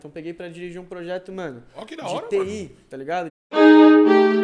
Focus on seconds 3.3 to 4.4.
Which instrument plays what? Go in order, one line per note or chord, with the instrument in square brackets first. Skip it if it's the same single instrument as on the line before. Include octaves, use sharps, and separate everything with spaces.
[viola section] D#4 G#4
A3 G4